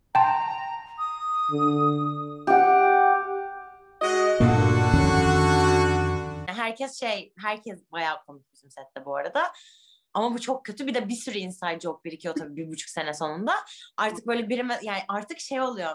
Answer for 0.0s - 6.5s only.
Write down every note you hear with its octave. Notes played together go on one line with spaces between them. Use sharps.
G5 A5 A#5 C6
D#6
D3
G4 F#5
G#3 F#4 D#5
G2 A#2 D3 A#3 F#4
F2 D#3 C#4